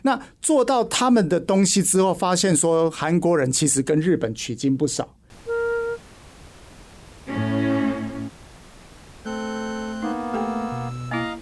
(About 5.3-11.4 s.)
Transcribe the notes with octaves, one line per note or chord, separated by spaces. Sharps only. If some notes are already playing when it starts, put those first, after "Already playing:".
A#4
A2 C#4
A3 C4 A4 F#6 G6
A#3 B3 D#4
A3 G4 A4 G5 E6
B2
A#3 E4 D#5 F5 A#5